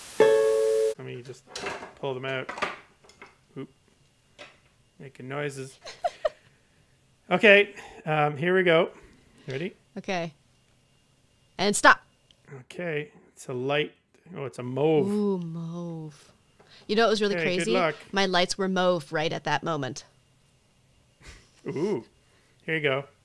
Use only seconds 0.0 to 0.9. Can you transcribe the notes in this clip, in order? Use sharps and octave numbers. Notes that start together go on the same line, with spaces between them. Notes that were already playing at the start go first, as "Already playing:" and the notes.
A4 C#5